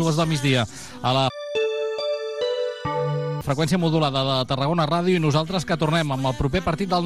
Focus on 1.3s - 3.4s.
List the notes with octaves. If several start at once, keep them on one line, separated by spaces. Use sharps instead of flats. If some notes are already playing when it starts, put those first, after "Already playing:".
Already playing: D5
A4
D5
B4
D3